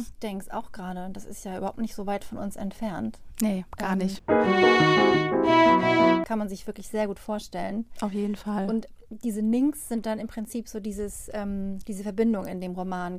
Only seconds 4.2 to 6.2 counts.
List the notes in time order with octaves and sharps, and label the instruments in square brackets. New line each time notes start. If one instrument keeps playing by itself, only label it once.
[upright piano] A#3 D#4 G#4 B4
[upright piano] G3 [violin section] F#4
[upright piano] A#3 D#4 G#4 B4
D#3
G#3 C4 E4 G4
D#3
G#3 C4 E4 G4
[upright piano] B2 [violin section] E4
[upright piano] F#3 B3
[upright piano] B2 [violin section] E4
[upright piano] F#3 B3